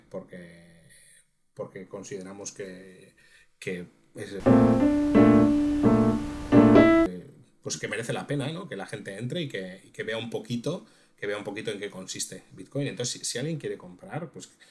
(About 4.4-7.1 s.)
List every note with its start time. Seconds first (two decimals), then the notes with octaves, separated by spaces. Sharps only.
4.46 A#2 A3 C4
4.80 D4
5.15 A#2 A3 D4
5.83 A#2 A3
6.52 A#2 A3 D4
6.75 E4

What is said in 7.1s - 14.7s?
pues que merece la pena ¿no? que la gente entre y que, y que vea un poquito que vea un poquito en qué consiste Bitcoin. Entonces, si, alguien quiere comprar, pues